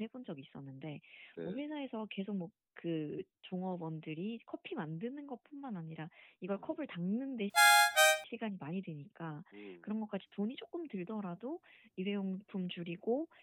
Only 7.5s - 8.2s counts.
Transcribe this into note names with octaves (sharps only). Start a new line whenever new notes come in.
F5 G#5
D#5 G5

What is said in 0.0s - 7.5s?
해본 적이 있었는데 네. 뭐 회사에서 계속 뭐그 종업원들이 커피 만드는 것뿐만 아니라 이걸 컵을 닦는데